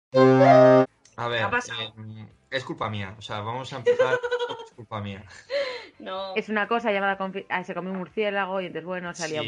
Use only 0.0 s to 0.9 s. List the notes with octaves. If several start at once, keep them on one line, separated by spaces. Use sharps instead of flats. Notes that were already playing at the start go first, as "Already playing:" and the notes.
C3 C5
C#5
F5
D#5